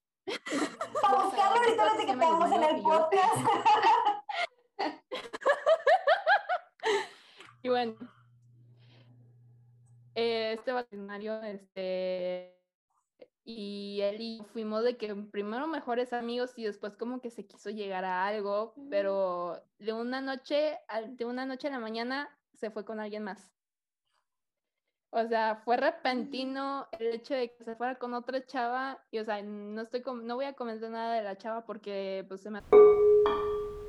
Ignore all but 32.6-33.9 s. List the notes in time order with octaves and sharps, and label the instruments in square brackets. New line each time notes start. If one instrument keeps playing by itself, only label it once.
[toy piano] G#4
D6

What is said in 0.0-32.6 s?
Para buscarlo ahorita que tenemos en el podcast. y bueno, este vato Mario, este y él y fuimos de que primero mejores amigos y después como que se quiso llegar a algo, pero de una noche, de una noche a la mañana se fue con alguien más. O sea, fue repentino el hecho de que se fuera con otra chava y, o sea, no estoy no voy a comentar nada de la chava porque pues se me